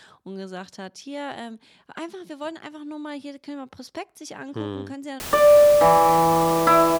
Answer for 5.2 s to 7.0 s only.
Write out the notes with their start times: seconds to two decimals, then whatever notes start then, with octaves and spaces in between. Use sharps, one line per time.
5.33 D5
5.81 E3
6.67 E4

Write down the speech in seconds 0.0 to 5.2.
und gesagt hat, hier, ähm, einfach, wir wollen einfach nur mal, hier können wir Prospekt sich angucken, können Sie ja